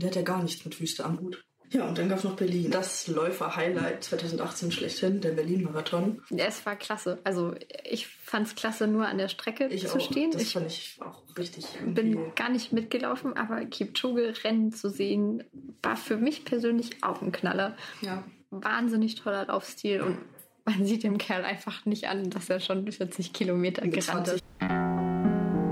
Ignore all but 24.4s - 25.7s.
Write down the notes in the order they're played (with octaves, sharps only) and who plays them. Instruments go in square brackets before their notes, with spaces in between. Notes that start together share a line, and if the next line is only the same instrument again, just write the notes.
[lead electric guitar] F#2
[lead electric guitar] F2 [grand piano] F#4
[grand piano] F#4
G#3
D#3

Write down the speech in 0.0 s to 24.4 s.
Der hat ja gar nichts mit Wüste am Hut. Ja, und dann gab es noch Berlin. Das Läufer-Highlight 2018 schlechthin, der Berlin-Marathon. Es war klasse. Also ich fand es klasse, nur an der Strecke Ich zu auch. stehen. Das ich fand ich auch richtig. irgendwie- bin gar nicht mitgelaufen, aber Kipchoge rennen zu sehen, war für mich persönlich auch ein Knaller. Ja, Wahnsinnig toller Laufstil und man sieht dem Kerl einfach nicht an, dass er schon 40 Kilometer mit gerannt 20